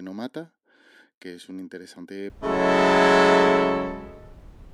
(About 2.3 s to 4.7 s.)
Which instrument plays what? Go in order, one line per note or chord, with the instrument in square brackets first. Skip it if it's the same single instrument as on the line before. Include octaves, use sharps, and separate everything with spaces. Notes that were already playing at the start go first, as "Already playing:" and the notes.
[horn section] C#3 F#3 G#3 A3 E4 A4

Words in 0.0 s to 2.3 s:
no mata, que es un interesante